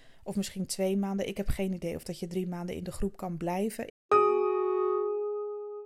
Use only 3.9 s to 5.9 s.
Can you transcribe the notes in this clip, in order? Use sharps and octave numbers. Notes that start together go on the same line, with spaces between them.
F#4 G#4 D#6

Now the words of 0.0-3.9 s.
Of misschien twee maanden. Ik heb geen idee of dat je drie maanden in de groep kan blijven.